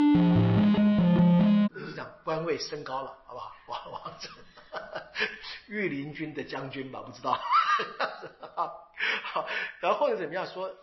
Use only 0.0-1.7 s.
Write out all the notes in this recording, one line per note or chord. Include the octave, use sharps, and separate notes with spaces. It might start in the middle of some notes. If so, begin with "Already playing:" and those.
Already playing: D4
F3
A2
G#3
G#3
F3
F3
G#3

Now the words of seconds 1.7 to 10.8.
是讲官位升高了，好不好？王王臣，御林军的将军吧？不知道。好，然后呢？怎么样说？